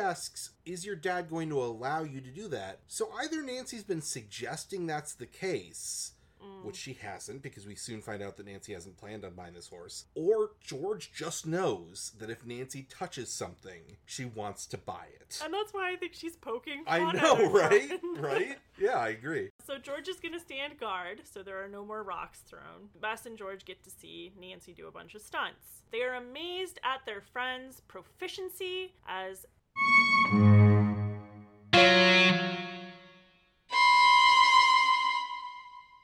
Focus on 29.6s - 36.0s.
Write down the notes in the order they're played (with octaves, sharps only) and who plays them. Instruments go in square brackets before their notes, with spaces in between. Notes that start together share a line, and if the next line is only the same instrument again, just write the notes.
[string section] C#6
G#2
[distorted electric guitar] F#3 [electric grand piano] F4 C#5
[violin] B5 C6